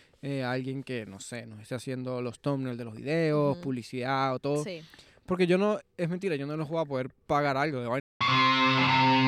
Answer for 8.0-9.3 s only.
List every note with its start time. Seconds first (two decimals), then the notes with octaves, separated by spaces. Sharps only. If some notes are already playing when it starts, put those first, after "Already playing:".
8.21 B2
8.28 C3
8.77 B2
8.88 C3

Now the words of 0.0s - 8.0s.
eh, alguien que, no sé, nos esté haciendo los thumbnails de los videos, publicidad o todo. Sí. Porque yo no, es mentira, yo no los voy a poder pagar algo, de hoy